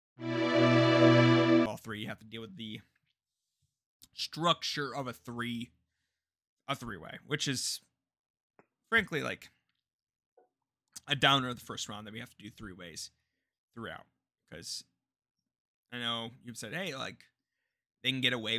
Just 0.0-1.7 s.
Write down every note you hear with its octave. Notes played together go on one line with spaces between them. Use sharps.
B2 E4 D5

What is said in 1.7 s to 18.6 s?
all three, you have to deal with the structure of a three a three way, which is frankly like a downer of the first round that we have to do three ways throughout because I know you've said, hey, like they can get away